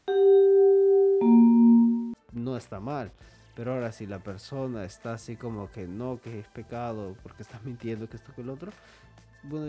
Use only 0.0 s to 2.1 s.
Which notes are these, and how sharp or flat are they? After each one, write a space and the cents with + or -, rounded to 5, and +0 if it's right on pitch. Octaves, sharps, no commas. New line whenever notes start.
G4 +0 F#5 +0
A#3 +0 F#4 +0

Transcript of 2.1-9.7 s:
no está mal. Pero ahora si la persona está así como que no, que es pecado porque estás mintiendo, que esto que el otro, bueno,